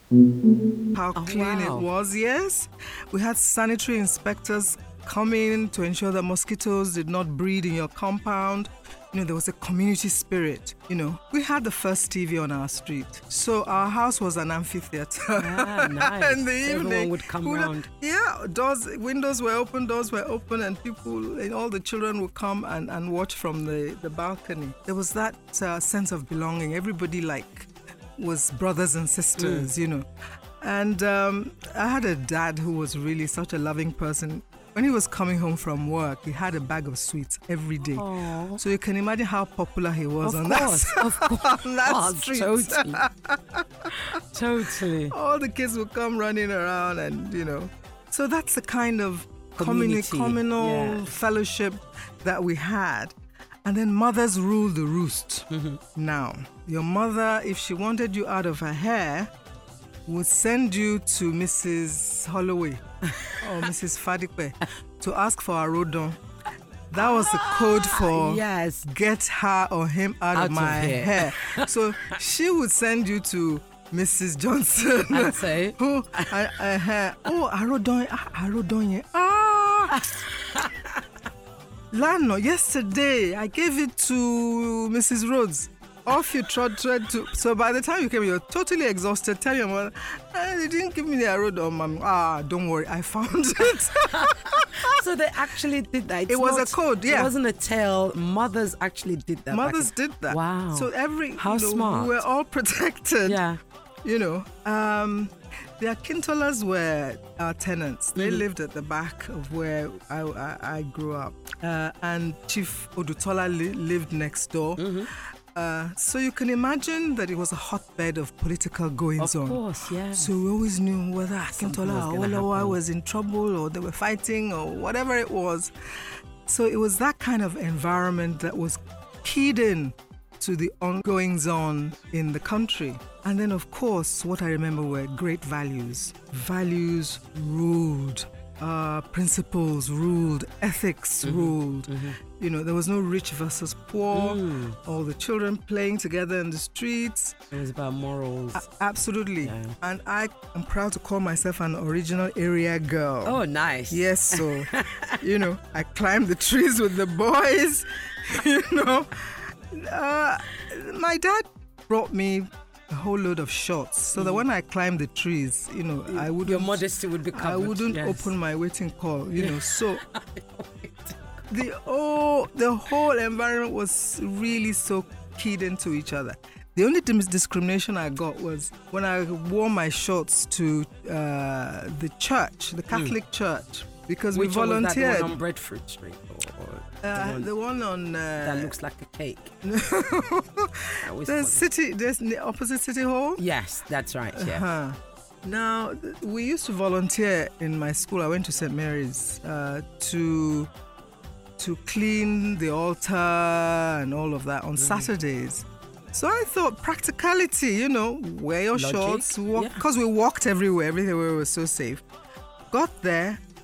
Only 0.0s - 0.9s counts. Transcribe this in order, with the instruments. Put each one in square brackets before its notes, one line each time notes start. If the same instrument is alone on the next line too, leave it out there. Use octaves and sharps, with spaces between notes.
[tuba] B2
A3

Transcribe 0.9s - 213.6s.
how oh, clean wow. it was. Yes. We had sanitary inspectors coming to ensure that mosquitoes did not breed in your compound. You know, there was a community spirit. You know, we had the first TV on our street, so our house was an amphitheater. Ah, nice. in the evening, everyone would come around. Yeah, doors, windows were open, doors were open, and people, and all the children would come and, and watch from the, the balcony. There was that uh, sense of belonging. Everybody like was brothers and sisters, mm. you know. And um, I had a dad who was really such a loving person. When he was coming home from work, he had a bag of sweets every day. Oh, So you can imagine how popular he was of on course, that, of course. on that Oh, street. Totally. totally. All the kids would come running around, and you know. So that's the kind of communi- Community, communal yeah. fellowship that we had. And then mothers rule the roost. Mm-hmm. Now, your mother, if she wanted you out of her hair, would send you to Mrs. Holloway or Mrs. Fadipe to ask for a rodon. That was the code for Yes. get her or him out, Out of of my here. hair. so she would send you to Mrs. Johnson. And say, Who, uh, uh, oh, Arodon, ah, Arodon, ah. Lano, yesterday I gave it to Mrs. Rhodes. Off you trod, tread to. So by the time you came, you're totally exhausted. Tell your mother, ah, they didn't give me the road Arodon, mom. Ah, don't worry, I found it. so they actually did that. It's It was a code, yeah. It wasn't a tale. Mothers actually did that. Mothers did that. Wow. So every How you know, smart. We were all protected. Yeah. You know, um, the Akintolas were our tenants. They Mm-hmm. lived at the back of where I, I, I grew up, uh, and Chief Odutola li- lived next door. Mm-hmm. Uh, so you can imagine that it was a hotbed of political goings on. Of on. course, yeah. So we always knew whether Akintola or Olawa was in trouble or they were fighting or whatever it was. So it was that kind of environment that was keyed in to the ongoings on in the country. And then, of course, what I remember were great values. Values ruled. Uh, principles ruled, ethics Mm-hmm. ruled. You know, there was no rich versus poor. Mm. All the children playing together in the streets. It was about morals. Absolutely. Yeah. And I am proud to call myself an original area girl. oh, nice. Yes, so, you know, I climbed the trees with the boys, you know. Uh, my dad brought me a whole load of shots so that when I climbed the trees, you know, I wouldn't. Mm. Your modesty would be covered. I wouldn't yes. open my waiting call, you know. So the oh, the whole environment was really so keyed into each other. The only discrimination I got was when I wore my shorts to uh, the church, the Catholic church, because Hmm. Which we one was that, the volunteered. one on Breadfruit Street? Or, or uh, the one the one on uh, that looks like a cake? The city, there's the opposite city hall. Yes, that's right. Yeah. Huh. Now, we used to volunteer in my school. I went to St. Mary's uh, to to clean the altar and all of that on Mm-hmm. Saturdays. So I thought practicality, you know, wear your Logic, shorts, walk yeah. because we walked everywhere, everywhere was so safe. Got there,